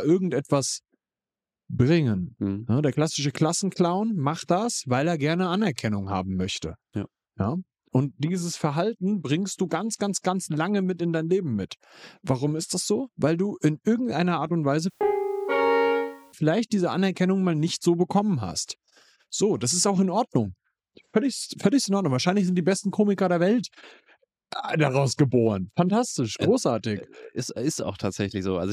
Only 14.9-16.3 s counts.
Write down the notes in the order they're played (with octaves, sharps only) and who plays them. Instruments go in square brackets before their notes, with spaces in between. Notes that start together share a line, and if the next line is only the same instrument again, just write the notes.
[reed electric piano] G4 G#4
[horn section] C#4 A#4